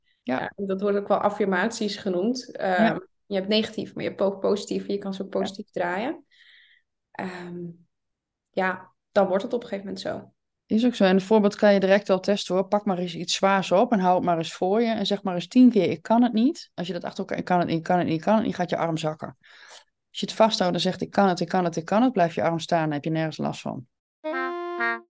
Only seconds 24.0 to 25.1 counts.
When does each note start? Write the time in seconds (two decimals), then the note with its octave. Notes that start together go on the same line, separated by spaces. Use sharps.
24.25 D#4
24.33 C4 F4
24.79 A#3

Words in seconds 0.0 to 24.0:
Ja. Ja, dat wordt ook wel affirmaties genoemd. Ehm. Je hebt negatief, maar je hebt ook positief. Je kan ze ook positief draaien. Ehm, ja, dan wordt het op een gegeven moment zo. Is ook zo. En een voorbeeld kan je direct wel testen hoor. Pak maar eens iets zwaars op en hou het maar eens voor je. En zeg maar eens tien keer, ik kan het niet. Als je dat achter elkaar, ik kan het niet, ik kan het niet, ik kan het niet, gaat je arm zakken. Als je het vasthoudt en zegt, ik kan het, ik kan het, ik kan het, blijft je arm staan en heb je nergens last van.